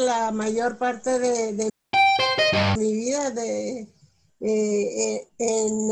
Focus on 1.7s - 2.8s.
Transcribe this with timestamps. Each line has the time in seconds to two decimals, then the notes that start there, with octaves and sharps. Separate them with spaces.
1.94 G5
2.20 C5
2.39 D#5
2.53 G2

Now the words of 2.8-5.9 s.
mi vida de, eh, eh, en